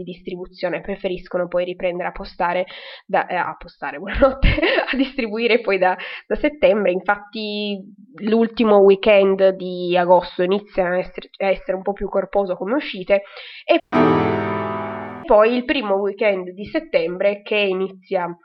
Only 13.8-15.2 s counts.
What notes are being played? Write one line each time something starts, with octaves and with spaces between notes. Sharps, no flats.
E2 G#2 B2 E4 G4 A4